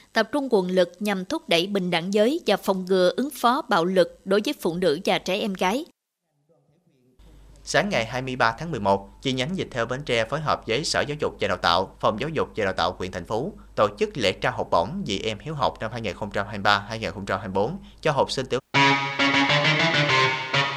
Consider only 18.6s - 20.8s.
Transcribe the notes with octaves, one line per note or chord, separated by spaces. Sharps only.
C#3
C#3
C#3
D3
D#3
E3
D3
C3
C#3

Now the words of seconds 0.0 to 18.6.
tập trung nguồn lực nhằm thúc đẩy bình đẳng giới và phòng ngừa ứng phó bạo lực đối với phụ nữ và trẻ em gái. Sáng ngày 23 tháng 11, chi nhánh dịch theo Bến Tre phối hợp với Sở Giáo dục và Đào tạo, Phòng Giáo dục và Đào tạo huyện thành phố tổ chức lễ trao học bổng vì em hiếu học năm 2023-2024 cho học sinh tiểu